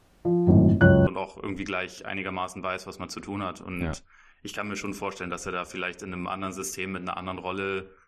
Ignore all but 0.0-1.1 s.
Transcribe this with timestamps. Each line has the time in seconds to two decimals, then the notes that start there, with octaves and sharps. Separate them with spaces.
0.25 F3
0.47 G#1 F#2 A2
0.81 C#2 F#2 C#5 F#6